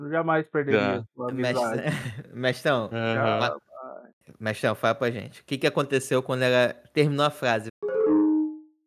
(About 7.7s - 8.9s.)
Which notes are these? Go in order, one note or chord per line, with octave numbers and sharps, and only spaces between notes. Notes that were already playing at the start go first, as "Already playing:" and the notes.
G#4
C5
A4
G#4
D#4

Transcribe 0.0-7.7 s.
Eu jamais perderia Tá. amizade. Aham. Já- Mestrão, fala pra gente. O que, que aconteceu quando ela terminou a frase?